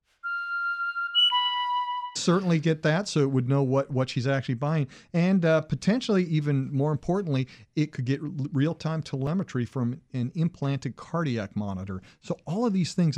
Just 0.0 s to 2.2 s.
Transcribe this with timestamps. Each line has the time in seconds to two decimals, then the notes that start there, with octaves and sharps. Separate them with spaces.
0.24 F6
1.15 F#7
1.32 B5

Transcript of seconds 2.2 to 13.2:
certainly get that, so it would know what, what she's actually buying. And uh, potentially, even more importantly, it could get real time telemetry from an implanted cardiac monitor. So all of these things